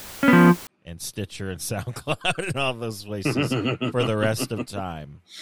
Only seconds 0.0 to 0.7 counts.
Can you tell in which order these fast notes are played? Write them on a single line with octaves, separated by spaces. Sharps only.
C#4 B3 F3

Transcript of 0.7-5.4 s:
and Stitcher and SoundCloud and all those places for the rest of time.